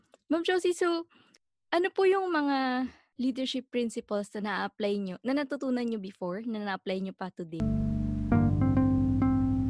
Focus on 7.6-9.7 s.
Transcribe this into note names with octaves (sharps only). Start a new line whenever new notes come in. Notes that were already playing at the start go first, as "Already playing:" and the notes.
Already playing: G1 G2 D3 A3
A1 G2 D3 A#3
C4
C4
C4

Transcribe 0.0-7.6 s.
Ma'am Josie, so ano po yung mga leadership principles na na-apply nyo, na natutunan nyo before, na na-apply nyo pa today?